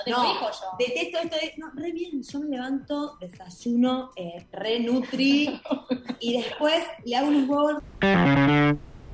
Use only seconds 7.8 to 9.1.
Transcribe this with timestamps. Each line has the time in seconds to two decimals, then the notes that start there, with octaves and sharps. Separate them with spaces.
8.03 G3
8.14 F2
8.25 C#3
8.36 C#3
8.48 D3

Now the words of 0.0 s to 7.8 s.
tengo No, yo. detesto esto de, no, re bien, yo me levanto, desayuno, eh, re nutri, y después le hago unos huevos